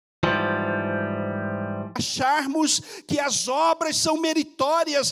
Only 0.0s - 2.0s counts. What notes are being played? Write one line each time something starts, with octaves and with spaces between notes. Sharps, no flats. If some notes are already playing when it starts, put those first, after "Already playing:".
G#2 E3 F3 G3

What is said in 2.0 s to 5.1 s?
acharmos que as obras são meritórias